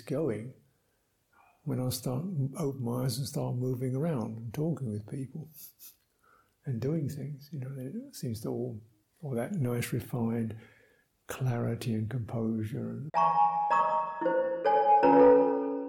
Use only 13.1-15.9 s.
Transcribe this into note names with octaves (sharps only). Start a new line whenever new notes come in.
E5 G#5 A#5 C#6
D#5 A#5 C#6 D#6
E4 C5
A4 C#5 G#5
C#4 F4 B4 C#5 A#5
A4